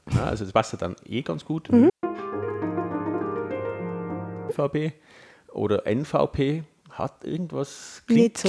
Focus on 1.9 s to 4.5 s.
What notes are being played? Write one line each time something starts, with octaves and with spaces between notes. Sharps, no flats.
G#3 F4
G4
G#2 G#4
A#4
G#4
F3 D#4
F4
G#2 D4
D#4
F4
G#3 G4
A#4
G#2 C5
A#4
F3
G#2